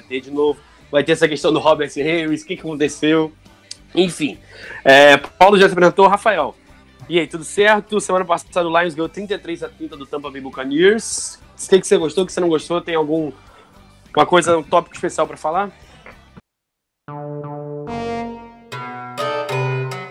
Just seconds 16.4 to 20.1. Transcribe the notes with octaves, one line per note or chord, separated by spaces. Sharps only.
D3
D3
F#1 A#3
B2
D4 D#4 F4 A4
C3 B4
F#3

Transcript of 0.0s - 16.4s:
ter de novo. Vai ter essa questão do Robert Harris, o que, que aconteceu. Enfim, é, Paulo já se apresentou, Rafael. E aí, tudo certo? Semana passada o Lions ganhou 33 a 30 do Tampa Bay Buccaneers. O que, que você gostou, o que você não gostou? Tem algum uma coisa, um tópico especial para falar?